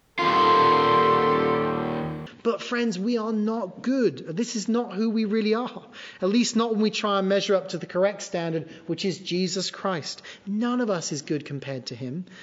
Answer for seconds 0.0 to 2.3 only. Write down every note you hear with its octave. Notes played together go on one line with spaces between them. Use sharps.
D#2 F4 G4 A4 C6